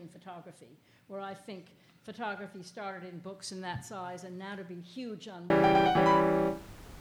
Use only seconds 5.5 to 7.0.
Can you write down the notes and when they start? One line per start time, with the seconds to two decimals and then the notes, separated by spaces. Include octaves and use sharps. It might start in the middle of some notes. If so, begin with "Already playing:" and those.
Already playing: C#3 E3 G3
5.64 G5
5.75 G5
5.86 F#5
5.95 E3 G3 C#4 G5
6.06 B5